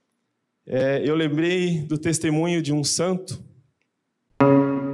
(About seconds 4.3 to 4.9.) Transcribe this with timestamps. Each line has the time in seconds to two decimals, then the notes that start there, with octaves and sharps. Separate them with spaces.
4.40 C#3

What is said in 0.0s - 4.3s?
é, eu lembrei do testemunho de um santo